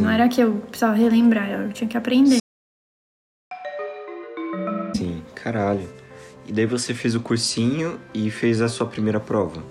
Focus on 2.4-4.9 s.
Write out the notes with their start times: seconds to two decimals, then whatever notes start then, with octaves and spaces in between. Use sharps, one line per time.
3.51 F#5
3.65 D5
3.79 G#4
3.96 D5
4.08 F4
4.23 A#4
4.37 E4
4.53 F#3
4.67 G#3
4.81 G#3